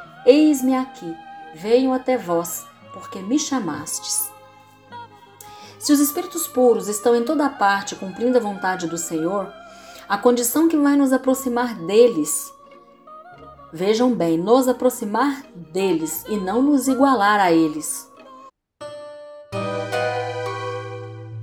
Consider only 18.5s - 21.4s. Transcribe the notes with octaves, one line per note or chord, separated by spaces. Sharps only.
D4
A2 G3 D4 D#4 B4 D#5 G5
F4 C5 D#5 F#5 C#6
G4 C#6